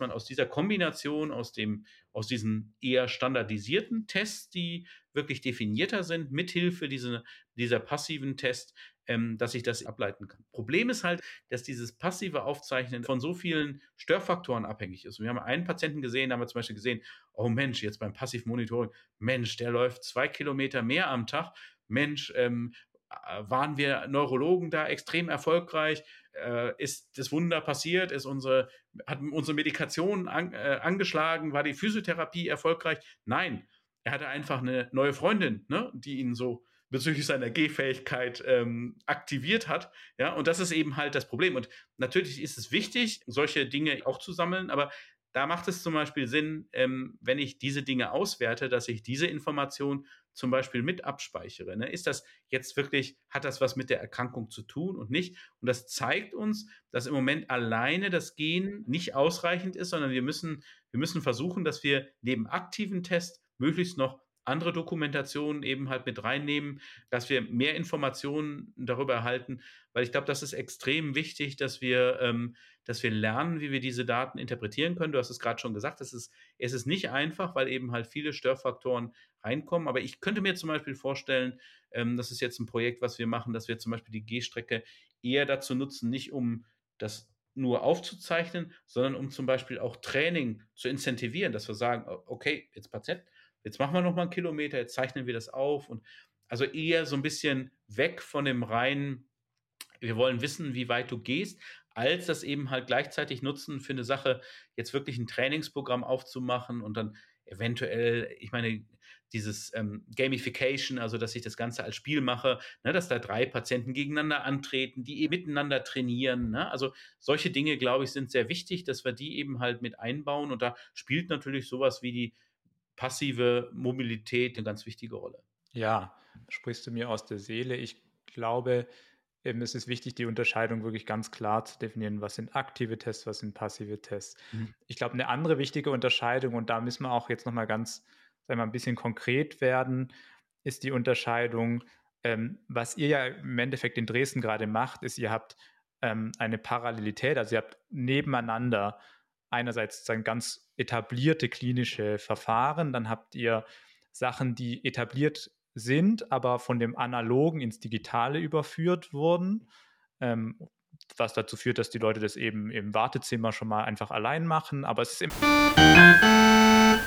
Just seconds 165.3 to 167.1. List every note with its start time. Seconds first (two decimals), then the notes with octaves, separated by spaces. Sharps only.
165.42 D4
165.77 D#2 F#5 G5
165.95 F3 G6 G#6 D#7
166.22 A3 F#5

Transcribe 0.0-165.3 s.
man aus dieser Kombination, aus dem, aus diesen eher standardisierten Tests, die wirklich definierter sind, mithilfe dieser, dieser passiven Tests, ähm, dass ich das ableiten kann. Problem ist halt, dass dieses passive Aufzeichnen von so vielen Störfaktoren abhängig ist. Und wir haben einen Patienten gesehen, da haben wir zum Beispiel gesehen, oh Mensch, jetzt beim Passivmonitoring, Mensch, der läuft zwei Kilometer mehr am Tag. Mensch, ähm, waren wir Neurologen da extrem erfolgreich? Äh, ist das Wunder passiert? Ist unsere, hat unsere Medikation an, äh, angeschlagen? War die Physiotherapie erfolgreich? Nein. Er hatte einfach eine neue Freundin, ne, die ihn so bezüglich seiner Gehfähigkeit ähm, aktiviert hat. Ja, und das ist eben halt das Problem. Und natürlich ist es wichtig, solche Dinge auch zu sammeln, aber da macht es zum Beispiel Sinn, ähm, wenn ich diese Dinge auswerte, dass ich diese Information zum Beispiel mit abspeichere. Ne? Ist das jetzt wirklich, hat das was mit der Erkrankung zu tun und nicht? Und das zeigt uns, dass im Moment alleine das Gen nicht ausreichend ist, sondern wir müssen, wir müssen versuchen, dass wir neben aktiven Tests möglichst noch andere Dokumentationen eben halt mit reinnehmen, dass wir mehr Informationen darüber erhalten, weil ich glaube, das ist extrem wichtig, dass wir, ähm, dass wir lernen, wie wir diese Daten interpretieren können. Du hast es gerade schon gesagt, es ist, es ist nicht einfach, weil eben halt viele Störfaktoren reinkommen. Aber ich könnte mir zum Beispiel vorstellen, ähm, das ist jetzt ein Projekt, was wir machen, dass wir zum Beispiel die G-Strecke eher dazu nutzen, nicht um das nur aufzuzeichnen, sondern um zum Beispiel auch Training zu incentivieren, dass wir sagen, okay, jetzt Patient, jetzt machen wir noch mal einen Kilometer, jetzt zeichnen wir das auf und also eher so ein bisschen weg von dem reinen, wir wollen wissen, wie weit du gehst, als das eben halt gleichzeitig nutzen für eine Sache, jetzt wirklich ein Trainingsprogramm aufzumachen und dann eventuell, ich meine, dieses ähm, Gamification, also dass ich das Ganze als Spiel mache, ne, dass da drei Patienten gegeneinander antreten, die eben miteinander trainieren. Ne? Also solche Dinge, glaube ich, sind sehr wichtig, dass wir die eben halt mit einbauen. Und da spielt natürlich sowas wie die passive Mobilität eine ganz wichtige Rolle. Ja, sprichst du mir aus der Seele. Ich glaube, eben es ist wichtig, die Unterscheidung wirklich ganz klar zu definieren, was sind aktive Tests, was sind passive Tests. Mhm. Ich glaube, eine andere wichtige Unterscheidung, und da müssen wir auch jetzt nochmal ganz, sagen wir mal, ein bisschen konkret werden, ist die Unterscheidung, ähm, was ihr ja im Endeffekt in Dresden gerade macht, ist, ihr habt ähm, eine Parallelität, also ihr habt nebeneinander einerseits sozusagen ganz etablierte klinische Verfahren, dann habt ihr Sachen, die etabliert sind, aber von dem Analogen ins Digitale überführt wurden, ähm, was dazu führt, dass die Leute das eben im Wartezimmer schon mal einfach allein machen. Aber es ist im